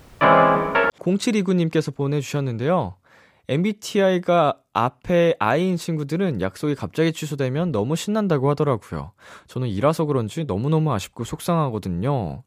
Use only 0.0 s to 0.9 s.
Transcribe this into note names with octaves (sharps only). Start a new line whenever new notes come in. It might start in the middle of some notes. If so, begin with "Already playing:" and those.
E3 G#3 C4 C#4 E4 D5
A#4 C#5 E5 A5